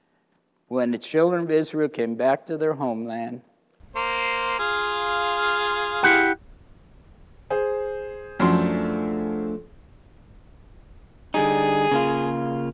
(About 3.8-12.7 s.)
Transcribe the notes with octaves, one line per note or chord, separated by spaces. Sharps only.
A#3 C5
F4 G#4 F5
E4 G4 F#5
G#4 C5
F#2 F3 A3 D4 C6
D3 G3 D#4 G#4
C#3 A#3 F4